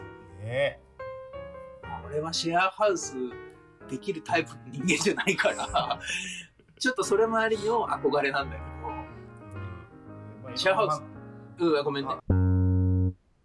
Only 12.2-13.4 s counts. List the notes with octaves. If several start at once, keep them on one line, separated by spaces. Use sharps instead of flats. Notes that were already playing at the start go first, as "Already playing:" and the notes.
F#2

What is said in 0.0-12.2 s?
と。ね俺はシェアハウスできるタイプの人間じゃないから、ちょっとそれもありの憧れなんだけうんまあシェアハウス。うん、ごめんねは。